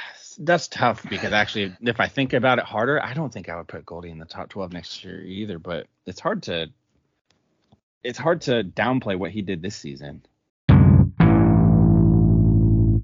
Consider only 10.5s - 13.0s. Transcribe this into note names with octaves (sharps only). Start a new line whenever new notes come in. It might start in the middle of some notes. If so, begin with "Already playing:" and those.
C2 F#2 D3 G#3
A1 G2 E3